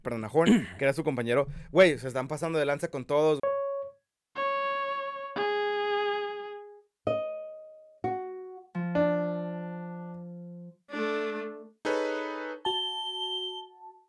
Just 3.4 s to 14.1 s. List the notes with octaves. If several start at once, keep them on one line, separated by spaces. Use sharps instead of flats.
C#5
C#5
G#4
D#5
F#4
F3
D4
A3 D4
D#4 G#4 A4 B4 C#5
F#4 A5 G7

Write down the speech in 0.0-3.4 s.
perdón, a Horn, que era su compañero, güey, se están pasando de lanza con todos,